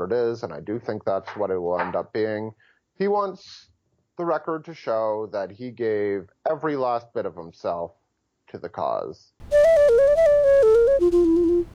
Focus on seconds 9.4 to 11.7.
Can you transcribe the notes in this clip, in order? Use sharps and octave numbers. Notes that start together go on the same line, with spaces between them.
D5
E5
D5
A#4
C#5
D5
E5
D5
C#5
A4
A#4
C#5
F4
F4
E4
F4
E4
F4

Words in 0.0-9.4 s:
it is, and I do think that's what it will end up being, he wants the record to show that he gave every last bit of himself to the cause.